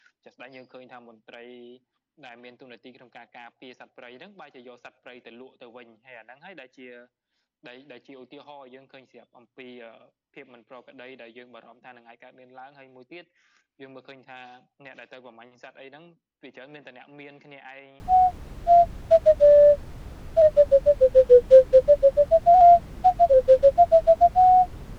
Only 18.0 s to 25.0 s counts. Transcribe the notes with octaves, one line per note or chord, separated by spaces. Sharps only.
F#5
F5
E5
D#5
D5
E5
D#5
D5
C#5
D5
C5
C5
B4
C5
C5
D5
C#5
D5
E5
F5
F#5
F5
F#5
F5
C#5
C5
C5
C#5
F5
E5
E5
F5
F#5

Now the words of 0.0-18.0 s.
ចាស់ស្ដែងយើងឃើញថាមន្ត្រីដែលមានទូនាទីក្នុងការការពារសត្វព្រៃហ្នឹងបែរជាយកសត្វព្រៃទៅលក់ទៅវិញហើយអាហ្នឹងហើយដែលជាដែលដែលជាឧទាហរណ៍យើងឃើញស្រាប់អំពីភាពមិនប្រក្រតីដែលយើងបារម្ភថានឹងអាចកើតមានឡើងហើយមួយទៀតយើងមើលឃើញថាអ្នកដែលទៅប្រមាញ់សត្វអីហ្នឹងវាច្រើនមានតែអ្នកមានគ្នាឯង